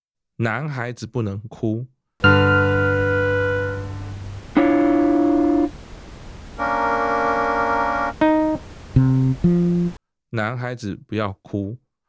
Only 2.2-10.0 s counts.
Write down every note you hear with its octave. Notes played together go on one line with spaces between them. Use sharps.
G2 D3 B4 F6
D4 E4 F4 C#5
A#3 C#4 D4 A#4
D#4
C3
F3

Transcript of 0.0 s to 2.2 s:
男孩子不能哭，